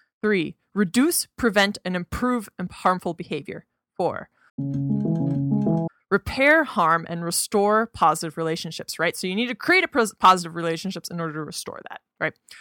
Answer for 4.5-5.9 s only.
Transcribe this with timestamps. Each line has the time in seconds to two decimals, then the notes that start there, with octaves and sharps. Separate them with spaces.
4.58 C#3
4.74 C#3
4.89 G#3
5.05 E3
5.20 C#3
5.35 C#3
5.51 G#3
5.66 E3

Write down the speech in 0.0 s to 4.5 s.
Three, reduce, prevent, and improve harmful behavior. Four,